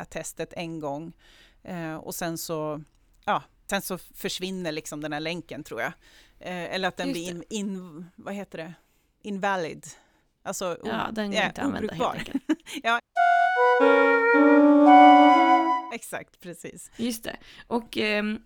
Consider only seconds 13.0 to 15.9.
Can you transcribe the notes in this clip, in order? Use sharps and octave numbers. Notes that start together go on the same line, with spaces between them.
F5 F#5
B4 B5
C#4 A#4
C#4 D4
F#5 B5
E4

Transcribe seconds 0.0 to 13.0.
testet en gång. Eh, och sen så, ja, sen så försvinner liksom den här länken tror jag. Eh, eller att den Just blir in, in, vad heter det? invalid. Alltså, Ja, den går ja, inte att använda helt enkelt. ja,